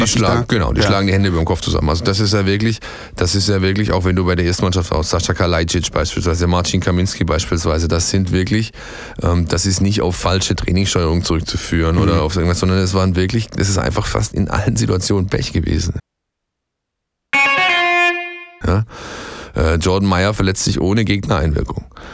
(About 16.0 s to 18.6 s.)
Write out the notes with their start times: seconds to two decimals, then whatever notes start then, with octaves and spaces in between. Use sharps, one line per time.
17.34 C#4
17.46 C#5
17.58 F#4
17.70 F4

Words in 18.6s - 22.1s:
Ja? Äh, Jordan Meyer verletzt sich ohne Gegnereinwirkung.